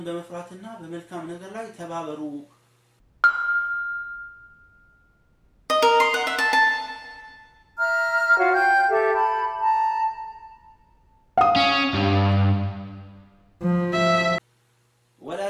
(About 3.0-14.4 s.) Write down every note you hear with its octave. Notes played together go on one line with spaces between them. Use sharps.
F6
D#5
A#4
C6
F#5
E5
A5
A5
E5 A#5 F6
F4 F#4 C#5 F5
G5 G6
G4 A4 E5
A5 B5
A5 A#5
F5 D#6
C#4
G2
F3
E5